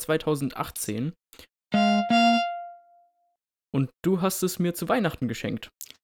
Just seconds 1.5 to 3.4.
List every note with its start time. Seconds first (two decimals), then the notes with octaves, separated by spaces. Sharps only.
1.73 G#3 F5
2.10 A#3 F5